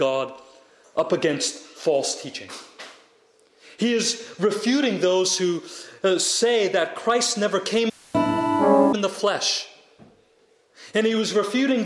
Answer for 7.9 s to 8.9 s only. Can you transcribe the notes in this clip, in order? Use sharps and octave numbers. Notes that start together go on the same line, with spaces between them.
D4 E4
G3 G#3 C#4